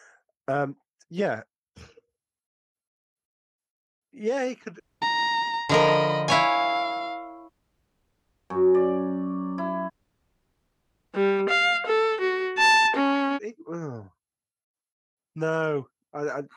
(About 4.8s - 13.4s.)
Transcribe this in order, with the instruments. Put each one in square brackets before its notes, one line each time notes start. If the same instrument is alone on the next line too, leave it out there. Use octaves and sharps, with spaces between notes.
[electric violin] A#5
[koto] D3 F3 A#4 [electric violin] D#5 B5
[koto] E4 C#5 G#5 [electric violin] F5
[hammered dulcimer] F#2
D5
E4
[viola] G3
F5
A4
F#4
A5
C#4